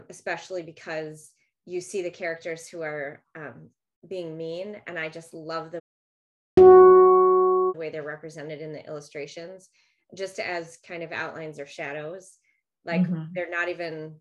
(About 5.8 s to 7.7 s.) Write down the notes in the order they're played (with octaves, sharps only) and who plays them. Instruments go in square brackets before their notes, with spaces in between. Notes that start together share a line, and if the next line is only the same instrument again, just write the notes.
[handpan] F#4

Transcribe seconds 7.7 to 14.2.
way they're represented in the illustrations, just as kind of outlines or shadows. Like mm-hmm. they're not even,